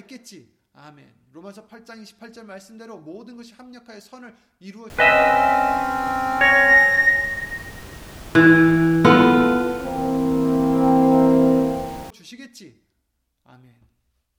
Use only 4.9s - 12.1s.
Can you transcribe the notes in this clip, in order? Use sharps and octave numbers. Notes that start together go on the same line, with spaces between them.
C4 C#4 B4 D#5 E5
C#5 A#6
E3
B3 F4 A4
E3 A#3 C4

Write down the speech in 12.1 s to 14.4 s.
주시겠지. 아멘.